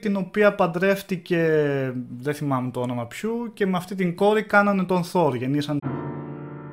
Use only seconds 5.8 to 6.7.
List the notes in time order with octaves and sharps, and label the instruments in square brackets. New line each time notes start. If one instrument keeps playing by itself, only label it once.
[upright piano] F#1 F#2 D3 F3 A#3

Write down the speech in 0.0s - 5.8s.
την οποία παντρεύτηκε, δεν θυμάμαι το όνομα ποιου, και με αυτή την κόρη κάνανε τον Θόρ, γεννήσανε